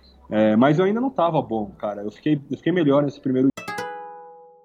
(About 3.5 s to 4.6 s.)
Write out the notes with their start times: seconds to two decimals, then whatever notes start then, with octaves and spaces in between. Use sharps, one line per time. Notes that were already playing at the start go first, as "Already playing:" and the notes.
3.57 E5
3.68 G#4
3.78 B4